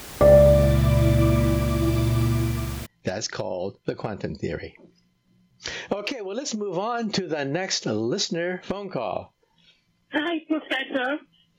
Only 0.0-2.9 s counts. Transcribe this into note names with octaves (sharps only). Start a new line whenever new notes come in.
C#2 A#2 E4 D5 D6